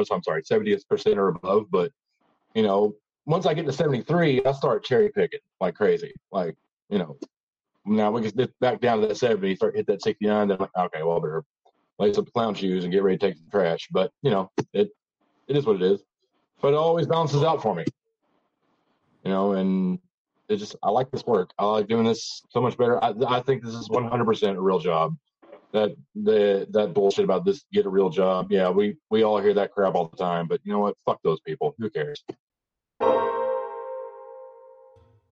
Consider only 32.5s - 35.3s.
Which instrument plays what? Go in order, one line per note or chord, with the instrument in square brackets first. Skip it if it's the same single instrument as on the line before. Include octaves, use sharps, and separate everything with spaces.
[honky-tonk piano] G#4 A#4 C5 E5 A#5 C#6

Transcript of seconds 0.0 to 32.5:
so I'm sorry, 70% or above. But, you know, once I get to 73, I start cherry picking like crazy. Like, you know, now we can dip back down to that 70, start hit that 69. Then, I'm like, okay, well, better lace up the clown shoes and get ready to take the trash. But, you know, it, it is what it is. But it always balances out for me, you know, and it just, I like this work. I like doing this so much better. I, I think this is 100% a real job that the that bullshit about this get a real job. Yeah, we we all hear that crap all the time, but you know what? Fuck those people. Who cares?